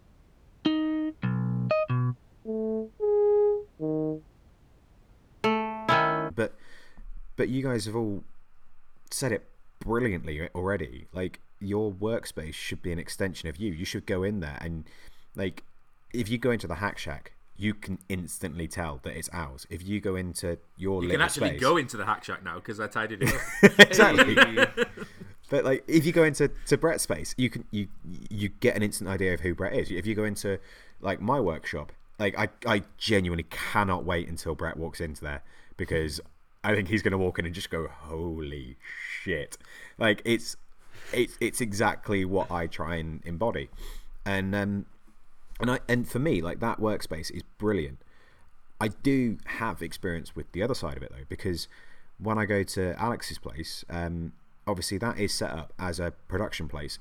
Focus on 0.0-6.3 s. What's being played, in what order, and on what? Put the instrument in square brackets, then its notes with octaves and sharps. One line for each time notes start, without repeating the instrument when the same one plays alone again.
[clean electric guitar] D#4
B1
D#5
B2
[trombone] A3
G#4
D#3
[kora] A3
D#3 C#4 E4